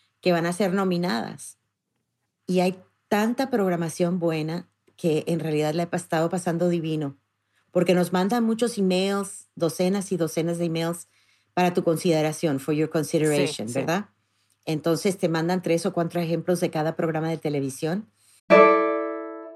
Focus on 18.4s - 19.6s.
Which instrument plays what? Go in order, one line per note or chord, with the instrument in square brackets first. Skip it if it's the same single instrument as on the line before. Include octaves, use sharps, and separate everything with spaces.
[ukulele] E4 A4 D5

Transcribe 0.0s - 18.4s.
que van a ser nominadas. Y hay tanta programación buena que en realidad la he estado pasando divino, porque nos mandan muchos emails, docenas y docenas de emails para tu consideración, for your consideration, ¿verdad? Entonces te mandan tres o cuatro ejemplos de cada programa de televisión